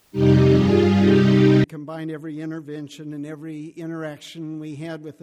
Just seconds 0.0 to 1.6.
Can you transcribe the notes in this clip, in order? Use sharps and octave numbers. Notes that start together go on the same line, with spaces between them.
F2 C3 G3 D#4 G4
G2 G3 F4 G#4
C3 G3 D#4 G4